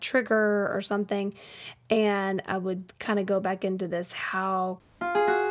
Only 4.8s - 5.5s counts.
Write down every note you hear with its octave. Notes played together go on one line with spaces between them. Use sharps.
F4
G#4
F#4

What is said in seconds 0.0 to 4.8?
trigger or something. And i would kind of go back into this how